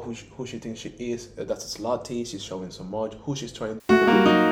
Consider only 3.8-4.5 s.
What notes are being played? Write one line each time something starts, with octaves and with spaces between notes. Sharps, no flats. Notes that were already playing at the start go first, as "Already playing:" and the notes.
A3 F#4
G#3
A#3
G3
F#3 D#4